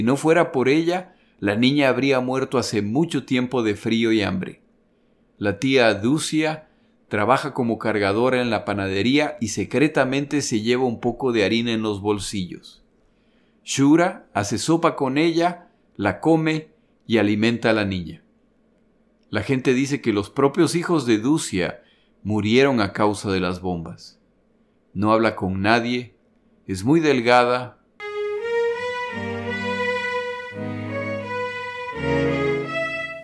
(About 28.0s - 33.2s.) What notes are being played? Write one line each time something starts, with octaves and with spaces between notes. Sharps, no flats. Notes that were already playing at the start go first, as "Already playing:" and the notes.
Already playing: G#4
A#4
B4
G2 G3 A#3 A#4
B4
G#2 D#3 G#3 B3 D#4
C#5
B4
D#2 C#3 E3 A#3 C#4 A#4
G#4
E5